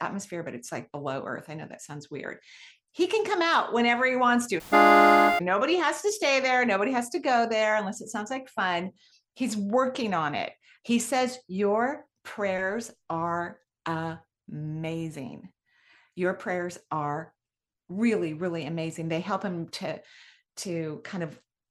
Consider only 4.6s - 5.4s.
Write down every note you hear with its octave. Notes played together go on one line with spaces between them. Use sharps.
G#3 D4 F4 G#4 F5